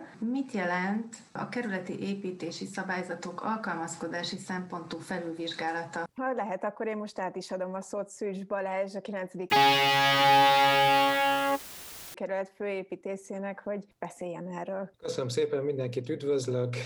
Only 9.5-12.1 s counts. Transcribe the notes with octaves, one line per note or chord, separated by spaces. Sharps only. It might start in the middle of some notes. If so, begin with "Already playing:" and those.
C#4 G#4